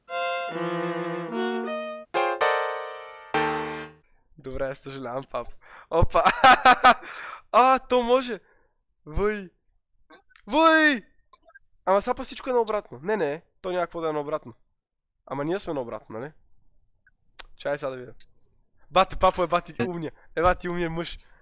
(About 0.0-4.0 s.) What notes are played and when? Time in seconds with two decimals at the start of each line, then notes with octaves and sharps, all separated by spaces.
0.10 C5 F5
0.52 E3 F3
1.31 A#3 F#4
1.66 D#5
2.14 F4 G#4 C5 C#5 G5
2.41 A4 A#4 C5 D5 D#5 F#5
3.34 D#2 D#3 A4 G5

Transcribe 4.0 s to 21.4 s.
добре, съжалявам, пап. Опа! А, то може! Въй! Въй! Ама пък всичко е наобратно. Не, не, то няма какво да е наобратно. Ама ние сме наобратно, нали? Чай сега да видя. Бате, папа е бати умния. Е, бати умния мъж.